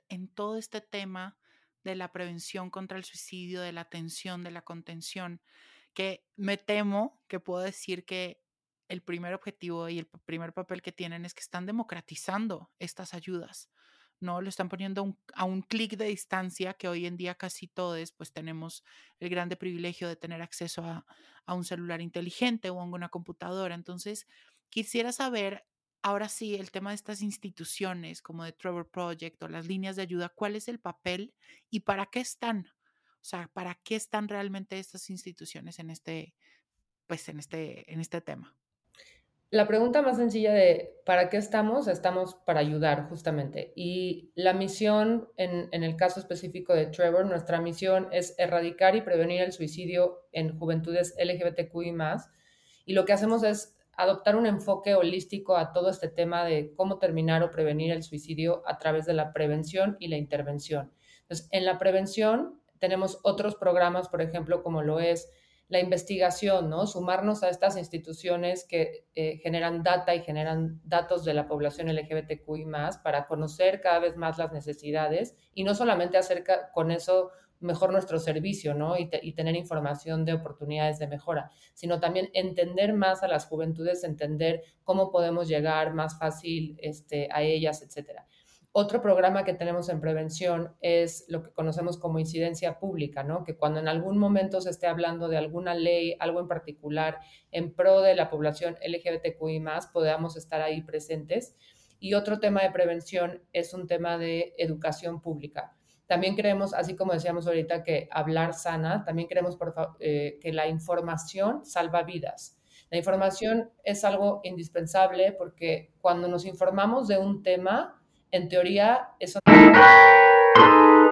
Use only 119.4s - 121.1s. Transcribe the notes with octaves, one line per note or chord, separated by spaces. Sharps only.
G#3 A#3 D#4 E4 A4
A#4 B4 C#5 G5 B5
D#4 G#4 A4 B4 C6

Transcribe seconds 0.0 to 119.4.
en todo este tema de la prevención contra el suicidio, de la atención, de la contención? Que me temo que puedo decir que el primer objetivo y el primer papel que tienen es que están democratizando estas ayudas. ¿no? Lo están poniendo a un clic de distancia, que hoy en día casi todos pues tenemos el grande privilegio de tener acceso a, un celular inteligente o a una computadora. Entonces, quisiera saber ahora sí, el tema de estas instituciones como de Trevor Project o las líneas de ayuda, ¿cuál es el papel y para qué están? O sea, ¿para qué están realmente estas instituciones en este, pues en este, en este tema? La pregunta más sencilla de ¿para qué estamos? Estamos para ayudar justamente. Y la misión, en, en, el caso específico de Trevor, nuestra misión es erradicar y prevenir el suicidio en juventudes LGBTQI. Y lo que hacemos es adoptar un enfoque holístico a todo este tema de cómo terminar o prevenir el suicidio a través de la prevención y la intervención. Entonces, en la prevención tenemos otros programas, por ejemplo, como lo es la investigación, ¿no? Sumarnos a estas instituciones que eh, generan data y generan datos de la población LGBTQI más para conocer cada vez más las necesidades y no solamente hacer con eso mejor nuestro servicio, ¿no? Y, tener información de oportunidades de mejora, sino también entender más a las juventudes, entender cómo podemos llegar más fácil este, a ellas, etcétera. Otro programa que tenemos en prevención es lo que conocemos como incidencia pública, ¿no? Que cuando en algún momento se esté hablando de alguna ley, algo en particular en pro de la población LGBTQI podamos estar ahí presentes. Y otro tema de prevención es un tema de educación pública. También creemos, así como decíamos ahorita, que hablar sana, también creemos eh, que la información salva vidas. La información es algo indispensable porque cuando nos informamos de un tema, en teoría eso